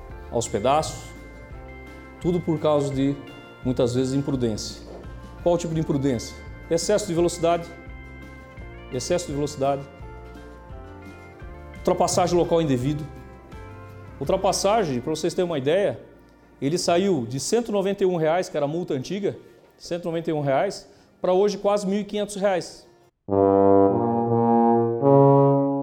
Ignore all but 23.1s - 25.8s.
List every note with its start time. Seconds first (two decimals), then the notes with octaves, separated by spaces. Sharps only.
23.30 G2
23.90 A#2
24.28 A#2
25.02 C#3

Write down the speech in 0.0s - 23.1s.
aos pedaços, tudo por causa de muitas vezes imprudência. Qual tipo de imprudência? Excesso de velocidade, excesso de velocidade, ultrapassagem local indevido. Ultrapassagem, para vocês terem uma ideia, ele saiu de 191 reais, que era a multa antiga, 191 reais, para hoje quase 1.500 reais.